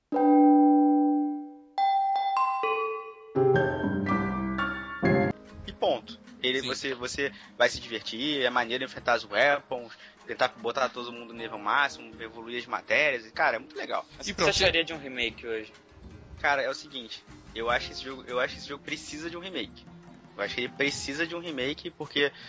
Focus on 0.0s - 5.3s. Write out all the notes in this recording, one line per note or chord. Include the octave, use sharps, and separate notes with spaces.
D4 B4 G5
G5
G5
C6
A4
C3 C4 G4 G#4
F1 C#5 G6
G2
C2 D6 B6
C#6 F6 A6
G1 C#2 C3 F3 G#6 C7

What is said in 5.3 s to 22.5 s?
e ponto. Ele Sim. você, você vai se divertir, é maneiro enfrentar as weapons, tentar botar todo mundo no nível máximo, evoluir as matérias. e, Cara, é muito legal. Mas E o que você acharia de um remake hoje? Cara, é o seguinte, eu acho que esse jogo, eu acho que esse jogo precisa de um remake. Eu acho que ele precisa de um remake, porque.